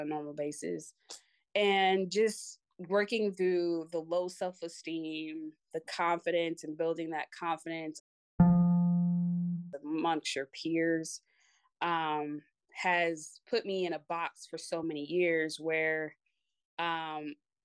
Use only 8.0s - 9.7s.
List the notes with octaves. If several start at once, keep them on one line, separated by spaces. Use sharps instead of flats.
F3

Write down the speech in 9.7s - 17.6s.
amongst your peers um, has put me in a box for so many years where um,